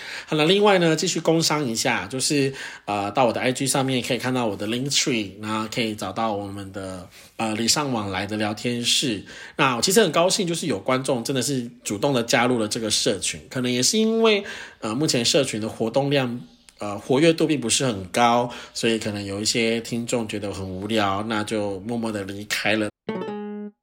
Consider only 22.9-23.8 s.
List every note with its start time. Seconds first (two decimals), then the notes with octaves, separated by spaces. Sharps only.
23.09 A3
23.15 F#3
23.21 A4
23.28 G#3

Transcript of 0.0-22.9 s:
好了，另外呢，继续工商一下，就是 呃，到我的 IG 上面可以看到我的 Link Tree，那可以找到我们的 呃礼尚往来的聊天室。那我其实很高兴，就是有观众真的是主动的加入了这个社群，可能也是因为呃目前社群的活动量。呃，活跃度并不是很高，所以可能有一些听众觉得很无聊，那就默默的离开了。